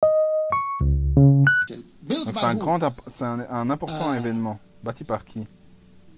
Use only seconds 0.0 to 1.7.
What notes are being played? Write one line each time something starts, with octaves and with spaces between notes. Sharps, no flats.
D#5
C#6
C#2
C#3
F#6